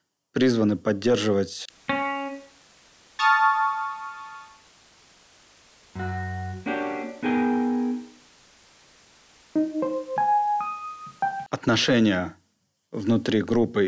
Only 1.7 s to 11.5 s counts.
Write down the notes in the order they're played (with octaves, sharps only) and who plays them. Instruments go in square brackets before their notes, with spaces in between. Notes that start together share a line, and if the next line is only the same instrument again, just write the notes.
[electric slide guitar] C#4
[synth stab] A5 C#6 D#6 F6 A6
[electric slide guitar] F#2 F#4
A#3 C#4 D4 F#4 G4
B3 D#4 G#4 A#4 G5
[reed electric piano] D#4
C5
G#5
D#6
G5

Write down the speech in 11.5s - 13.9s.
отношения внутри группы